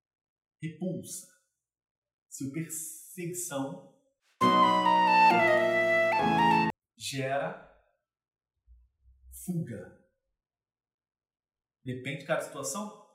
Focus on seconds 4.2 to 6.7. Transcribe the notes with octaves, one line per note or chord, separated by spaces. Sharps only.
B2 F#3 B3 D#4 C6
B5
A#5
A5
A#2 F3 A#3 F5
E5
D#5
E5
A5
E2 C#3 E3 A3 G#5
A#5
A5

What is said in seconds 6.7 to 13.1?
gera fuga. Depende de cada situação.